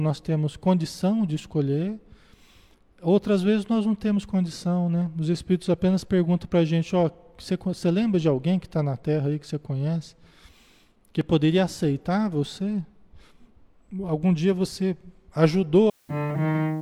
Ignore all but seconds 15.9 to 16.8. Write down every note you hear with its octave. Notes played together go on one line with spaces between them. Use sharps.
D3
D#3